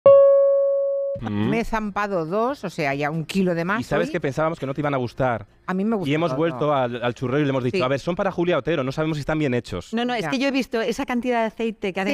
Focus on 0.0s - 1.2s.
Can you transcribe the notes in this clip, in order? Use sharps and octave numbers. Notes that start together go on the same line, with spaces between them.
C#5